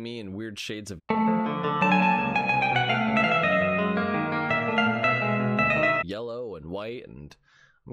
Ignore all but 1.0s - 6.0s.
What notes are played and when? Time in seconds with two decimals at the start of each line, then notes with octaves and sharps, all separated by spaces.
1.10 A3
1.28 F3
1.46 D3
1.64 D3
1.81 F#3 A5
1.92 G#5
2.00 A#3 A5
2.17 C#2
2.35 C2 G#5
2.49 G#5
2.54 C2
2.62 G5
2.72 B2 F#5
2.89 A3 F5
3.07 C#2
3.17 E5
3.24 E3 F5
3.32 E5
3.43 F#2 D#5
3.60 F#2
3.79 G#3
3.97 A#3
4.14 D#3
4.32 A#3
4.50 A#2 E5
4.68 A3
4.78 F5
4.87 A#2
5.04 B2 E5
5.22 G#3
5.40 B2
5.58 D2 E5
5.70 D#5
5.76 D#3
5.83 E5